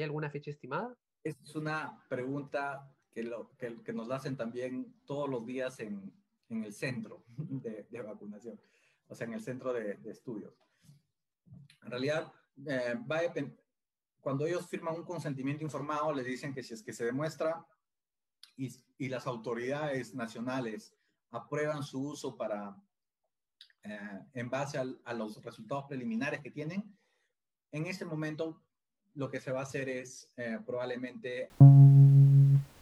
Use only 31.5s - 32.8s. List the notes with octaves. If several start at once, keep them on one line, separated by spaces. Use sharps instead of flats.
C#3